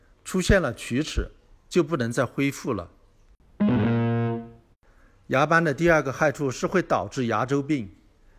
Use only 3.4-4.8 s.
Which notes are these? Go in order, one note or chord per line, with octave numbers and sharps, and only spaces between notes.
G#3
B2
G#2
A#2